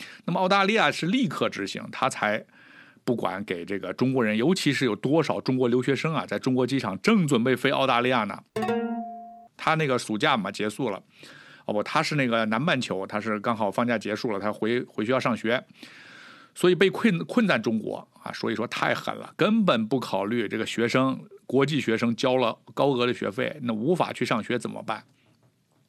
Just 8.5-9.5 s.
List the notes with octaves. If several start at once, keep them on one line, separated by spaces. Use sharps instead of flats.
A3
F#4
A#3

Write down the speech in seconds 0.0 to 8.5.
那么澳大利亚是立刻执行，他才不管给这个中国人，尤其是有多少中国留学生啊，在中国机场正准备飞澳大利亚呢。